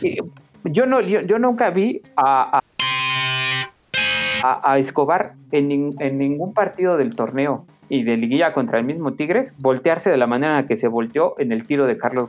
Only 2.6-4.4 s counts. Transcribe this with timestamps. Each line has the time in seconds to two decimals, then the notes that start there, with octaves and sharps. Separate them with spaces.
2.80 G4 C6
3.94 C5 G#5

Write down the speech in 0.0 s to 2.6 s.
Eh, Yo no, yo, yo nunca vi a,